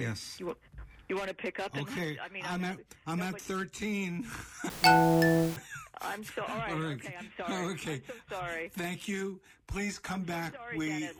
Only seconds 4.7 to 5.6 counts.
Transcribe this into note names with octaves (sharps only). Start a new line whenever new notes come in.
E3 F#5 A5 F#6
A6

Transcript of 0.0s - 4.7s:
Yes. You, you want to pick up? Okay. I mean, I'm, I'm, at I'm at 13.